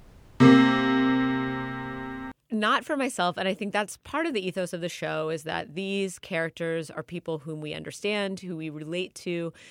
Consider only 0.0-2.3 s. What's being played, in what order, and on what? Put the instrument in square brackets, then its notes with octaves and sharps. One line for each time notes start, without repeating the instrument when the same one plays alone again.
[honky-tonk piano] C3 A#3